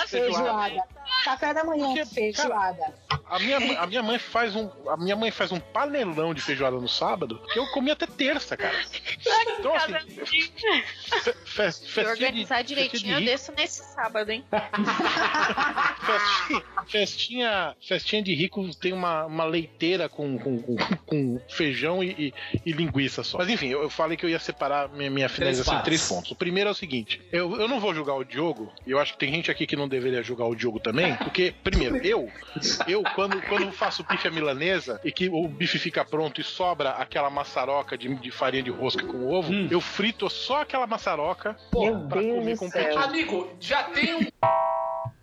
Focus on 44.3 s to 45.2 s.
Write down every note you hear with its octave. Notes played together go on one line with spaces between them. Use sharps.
E5 G5 A#5 B5 C#6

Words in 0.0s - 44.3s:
Feijoada. Café da manhã, Porque, feijoada. A minha, mãe- a minha mãe faz um. A minha mãe faz um panelão de feijoada no sábado que eu comi até terça, cara. Então, assim, fe- fe- Se festinha de- organizar festinha direitinho, de eu rico, desço nesse sábado, hein? festinha, festinha, festinha de rico tem uma, uma leiteira com, com, com, com feijão e, e- e linguiça só. Mas enfim, eu, eu falei que eu ia separar minha, minha finalização em três pontos. O primeiro é o seguinte: eu, eu não vou julgar o Diogo, e eu acho que tem gente aqui que não deveria julgar o Diogo também, porque, primeiro, eu, eu quando, quando faço bife à milanesa e que o bife fica pronto e sobra aquela maçaroca de, de farinha de rosca com ovo, Hum. eu frito só aquela maçaroca Meu pra Deus comer com petisco. Amigo, já tem um